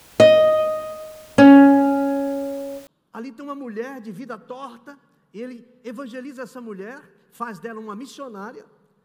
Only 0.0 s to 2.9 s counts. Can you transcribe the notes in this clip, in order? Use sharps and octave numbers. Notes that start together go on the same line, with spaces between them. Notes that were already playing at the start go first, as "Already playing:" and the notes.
D#5
C#4